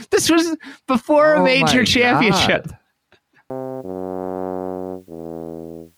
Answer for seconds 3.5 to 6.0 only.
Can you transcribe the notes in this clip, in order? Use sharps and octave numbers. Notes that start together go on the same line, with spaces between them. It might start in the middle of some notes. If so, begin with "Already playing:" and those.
Already playing: C3
F#2
E2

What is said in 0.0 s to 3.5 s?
This was before Oh a major my championship.